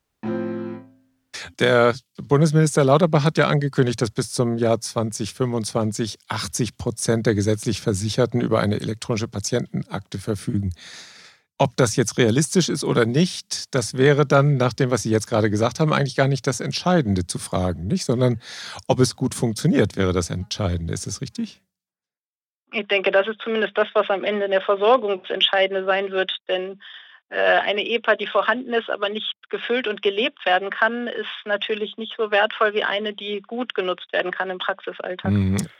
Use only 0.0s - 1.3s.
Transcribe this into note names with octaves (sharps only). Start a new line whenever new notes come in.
A2 F3 C4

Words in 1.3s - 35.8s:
der Bundesminister Lauterbach hat ja angekündigt, dass bis zum Jahr 2025 80 Prozent der gesetzlich Versicherten über eine elektronische Patientenakte verfügen. Ob das jetzt realistisch ist oder nicht, das wäre dann, nach dem, was Sie jetzt gerade gesagt haben, eigentlich gar nicht das Entscheidende zu fragen, nicht? Sondern ob es gut funktioniert, wäre das Entscheidende. Ist das richtig? Ich denke, das ist zumindest das, was am Ende in der Versorgung das Entscheidende sein wird. Denn äh, eine EPA, die vorhanden ist, aber nicht gefüllt und gelebt werden kann, ist natürlich nicht so wertvoll wie eine, die gut genutzt werden kann im Praxisalltag.